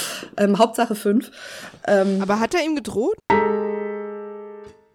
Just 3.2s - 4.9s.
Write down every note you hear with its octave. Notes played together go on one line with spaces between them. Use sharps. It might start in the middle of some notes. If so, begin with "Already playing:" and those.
G#3 G4 A4 A#5 B6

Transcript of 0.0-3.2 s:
Ja. Ähm, Hauptsache fünf. Ähm, Aber hat er ihm gedroht?